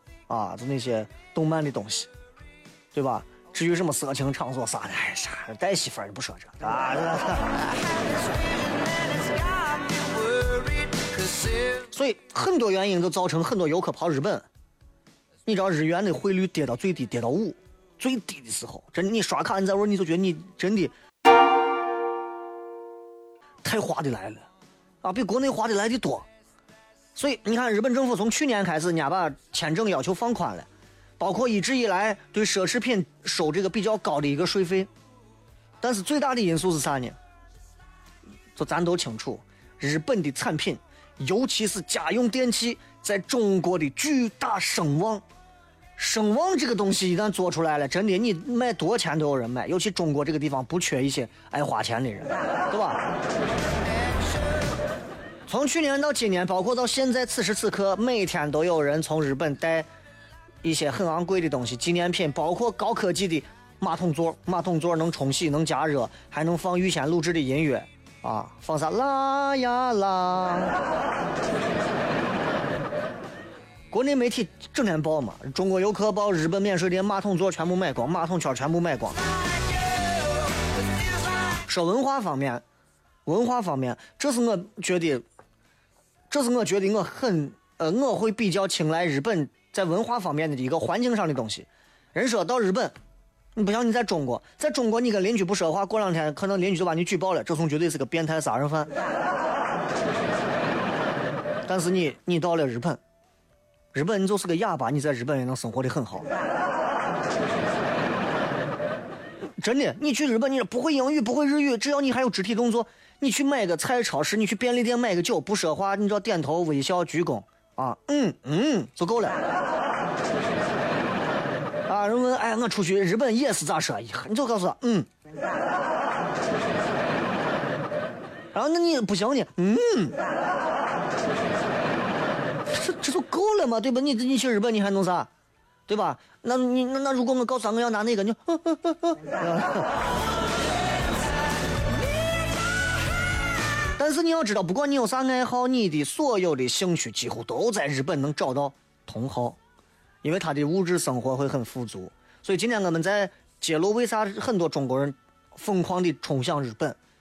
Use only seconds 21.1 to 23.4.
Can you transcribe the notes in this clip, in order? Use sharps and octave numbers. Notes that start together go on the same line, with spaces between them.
F4 A#4 G5 D6